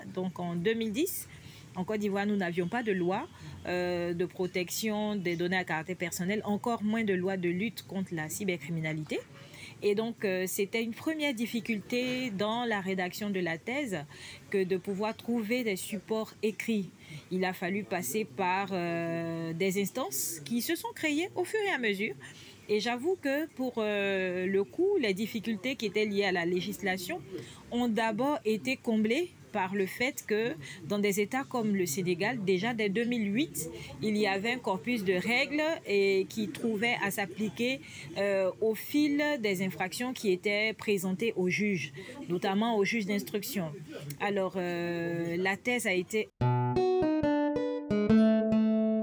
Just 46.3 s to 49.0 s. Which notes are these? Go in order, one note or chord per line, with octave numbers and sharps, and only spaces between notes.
B2
F#4
D#4
D4
B4
G#3
A3
A3